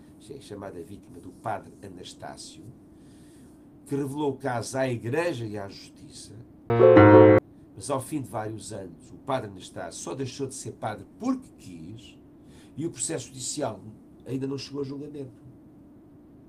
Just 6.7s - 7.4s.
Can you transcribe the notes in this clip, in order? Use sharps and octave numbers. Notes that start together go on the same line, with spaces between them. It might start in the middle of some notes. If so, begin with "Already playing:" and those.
Already playing: A#2
F#4 A4 C5
G#2 D#4
F#4 A4 C5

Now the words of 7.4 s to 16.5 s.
mas ao fim de vários anos, o padre Anastácio só deixou de ser padre porque quis e o processo judicial ainda não chegou a julgamento.